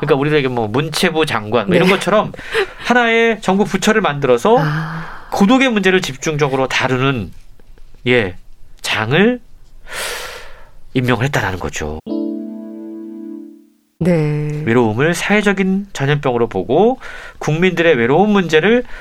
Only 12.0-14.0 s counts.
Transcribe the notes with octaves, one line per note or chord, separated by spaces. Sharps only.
A3 B3 D4 E4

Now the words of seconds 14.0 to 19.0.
네. 외로움을 사회적인 전염병으로 보고 국민들의 외로움 문제를